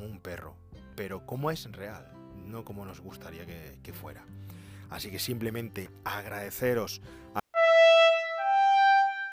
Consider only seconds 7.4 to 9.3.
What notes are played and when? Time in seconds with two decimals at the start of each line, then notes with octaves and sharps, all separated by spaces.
7.57 E5
8.40 G5